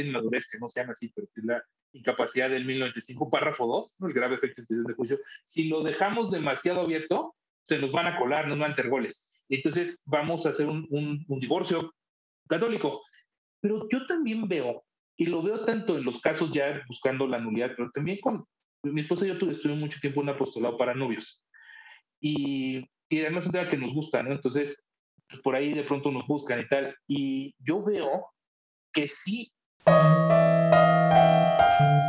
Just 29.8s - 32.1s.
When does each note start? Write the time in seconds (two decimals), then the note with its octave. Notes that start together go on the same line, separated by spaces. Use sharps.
29.87 E3 C#5 D#5
29.99 D#3
30.11 E3
30.30 D5 E5
30.72 D#5 F5
31.11 G5
31.15 E5 F#5
31.59 F5 G5
31.79 D3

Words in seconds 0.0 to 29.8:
de inmadurez, que no se llama así, pero que es la incapacidad del 1095, párrafo 2, el grave efecto de juicio, si lo dejamos demasiado abierto, se nos van a colar, nos van a meter goles. Entonces vamos a hacer un, un, divorcio católico. Pero yo también veo, y lo veo tanto en los casos ya buscando la nulidad, pero también con mi esposa y yo estuvimos mucho tiempo en un apostolado para novios. Y, y además es un tema que nos gusta, ¿no? Entonces, pues, por ahí de pronto nos buscan y tal. Y yo veo que sí